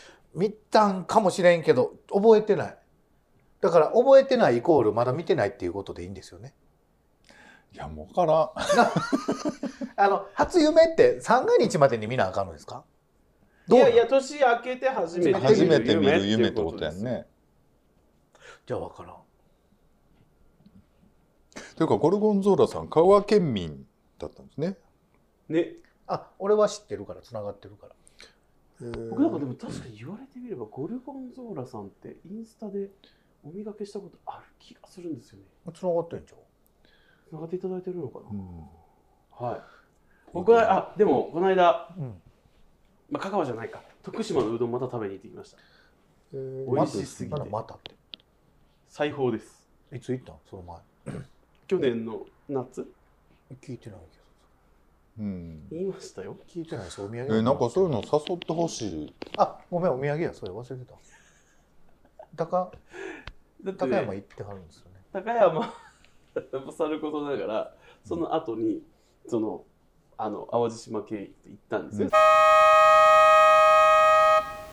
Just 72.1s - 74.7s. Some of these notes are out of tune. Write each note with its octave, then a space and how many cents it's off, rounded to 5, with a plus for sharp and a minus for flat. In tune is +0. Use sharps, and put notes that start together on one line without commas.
D#5 +15 G#5 -30 C#6 -25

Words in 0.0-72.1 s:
見たんかもしれんけど覚えてない。だから覚えてないイコールまだ見てないっていうことでいいんですよね。いやもうわからんあの初夢って三が日までに見なあかんのですか？いやいや、年明けて初めて初めて見る夢ってことやんです。ね。じゃあわからん。というかゴルゴンゾーラさん香川県民だったんですね。ね。あ俺は知ってるから繋がってるから。僕なんかでも確かに言われてみればゴルゴンゾーラさんってインスタでお見かけしたことある気がするんですよね。繋がってんじゃん。繋がっていただいてるのかうん。な、はい。僕はあでもこの間、うんまあ、香川じゃないか。徳島のうどんまた食べに行ってきました。えー美味しすぎて。またって。裁縫です。いつ行ったん？その前。去年の夏？聞いてないけうん。言いましたよ。ど聞いてないです。お土産？えーなんかそういうの誘ってほしい。あごめんお土産やそれ忘れてた。高だって、高山ね、行ってはるんですよね。高山さることながらその後にそのあの淡路島経由で行ったんですよ、うん。